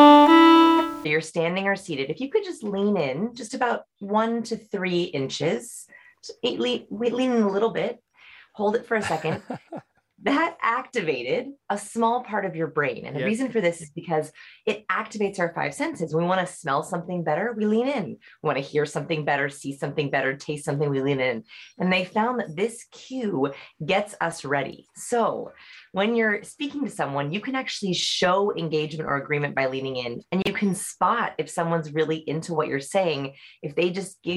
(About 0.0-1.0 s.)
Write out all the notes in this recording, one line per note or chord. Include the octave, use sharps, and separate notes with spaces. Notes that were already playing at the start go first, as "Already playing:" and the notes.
Already playing: D4
E4